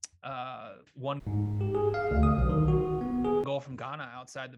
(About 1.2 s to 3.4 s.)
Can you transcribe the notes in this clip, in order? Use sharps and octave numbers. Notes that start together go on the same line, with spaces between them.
G#2
G4
G#4
F5
D2
D#6
B1
D#3
F#4
B3
G#4